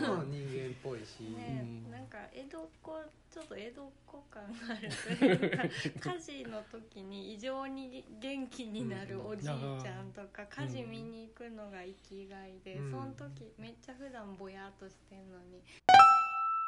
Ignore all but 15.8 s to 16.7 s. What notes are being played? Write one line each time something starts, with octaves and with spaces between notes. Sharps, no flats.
F#5
G5
E6